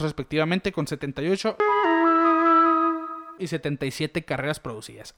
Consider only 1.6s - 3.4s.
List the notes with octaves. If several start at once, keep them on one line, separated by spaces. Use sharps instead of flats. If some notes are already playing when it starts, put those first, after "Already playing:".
Already playing: G#4
B5
E4 A#5
E6
D#6
E6
D#6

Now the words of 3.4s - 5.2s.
y 77 carreras producidas.